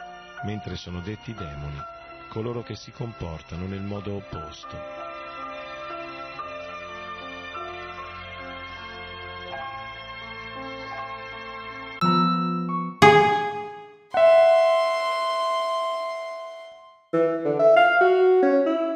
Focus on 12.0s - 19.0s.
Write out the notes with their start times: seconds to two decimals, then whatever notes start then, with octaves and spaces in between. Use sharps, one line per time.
12.01 F3 B3 A#5 E6
12.69 C#6
13.02 G#4
14.14 E5 F#5 C6
17.14 E3
17.45 D3
17.59 E5
17.77 F5
18.01 F#4
18.43 C#4
18.66 E4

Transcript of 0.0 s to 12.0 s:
mentre sono detti demoni coloro che si comportano nel modo opposto.